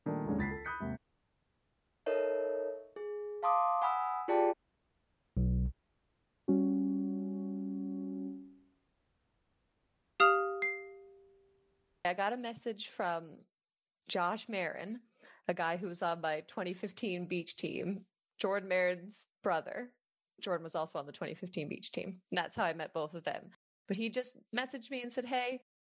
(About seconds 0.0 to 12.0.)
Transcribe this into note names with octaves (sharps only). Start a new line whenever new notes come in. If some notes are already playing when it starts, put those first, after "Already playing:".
A#2 D#3 G3 A3 D4
F#1 D#2 G#2 D3 G#3 C#4
C#2 A6 B6 C7
A4
B5 D#6 F#6 G6 B6 C#7
D#2 G#2 C3
D#4 A4 A#4 C#5 D#5 E5
G#4
F5 A5 C6 D6 D#6
F#5 G#5 B5 D#6 E6
F4 G4 G#4 D5 G5 A5
B1
G3 C#4 F#4
G4 F5 D#6 F6 F7
C7